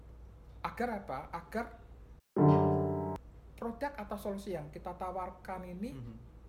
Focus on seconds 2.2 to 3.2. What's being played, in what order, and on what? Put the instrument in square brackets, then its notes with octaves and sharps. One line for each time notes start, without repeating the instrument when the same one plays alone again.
[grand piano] F#2 D3 G3